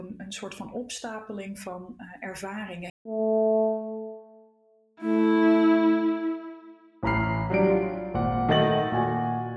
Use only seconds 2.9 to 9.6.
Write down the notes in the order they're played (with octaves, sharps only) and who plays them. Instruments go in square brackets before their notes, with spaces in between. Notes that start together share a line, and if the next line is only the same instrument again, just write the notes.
[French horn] A3
[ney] A3 [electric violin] E4
[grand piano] A1 E3 A#5 B5 F6 C7
F#3 G3 D4 D7
F4
G#1 A#2 F#5
D#3 A3 F#4 D#5 A6 F#7
A#2 F#4 G#5